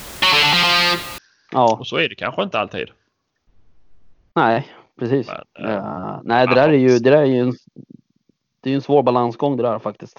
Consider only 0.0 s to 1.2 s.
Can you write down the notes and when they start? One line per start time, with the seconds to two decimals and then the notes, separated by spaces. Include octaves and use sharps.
0.23 F#3
0.33 D3
0.43 D3
0.53 F3
0.63 F3